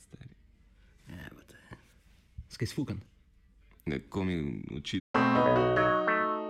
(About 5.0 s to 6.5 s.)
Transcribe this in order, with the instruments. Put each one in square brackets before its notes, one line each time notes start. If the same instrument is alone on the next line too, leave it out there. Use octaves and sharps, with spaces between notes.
[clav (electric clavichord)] B2 [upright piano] A3 C4
[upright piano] B3 D#4
[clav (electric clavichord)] B1
[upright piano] D#4 F#4
[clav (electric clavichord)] F#3 [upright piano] D#4 F#4
[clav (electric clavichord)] A3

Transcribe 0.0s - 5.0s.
stari. Evo te. Skaj sfukan? Ko mi oči